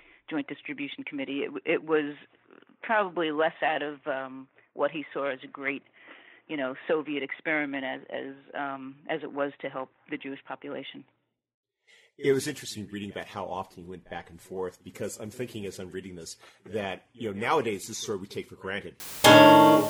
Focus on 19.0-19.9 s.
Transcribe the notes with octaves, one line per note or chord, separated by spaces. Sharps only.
A2 D#3 G#3 C#4 D4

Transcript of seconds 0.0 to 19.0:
Joint Distribution Committee. It, it was probably less out of um, what he saw as a great, you know, Soviet experiment as as um, as it was to help the Jewish population. It was interesting reading about how often he went back and forth because I'm thinking as I'm reading this that, you know, nowadays this sort of we take for granted.